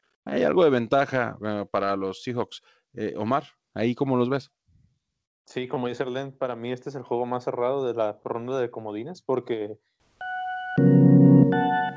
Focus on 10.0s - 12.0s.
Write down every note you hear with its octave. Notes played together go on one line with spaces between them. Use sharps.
F#5
C#3 F3 F#3 B3 C#4 A#4
F#5 A5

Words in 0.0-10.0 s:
hay algo de ventaja eh, para los Seahawks. Eh, Omar, ¿ahí cómo los ves? Sí, como dice Erlen, para mí este es el juego más cerrado de la ronda de comodines porque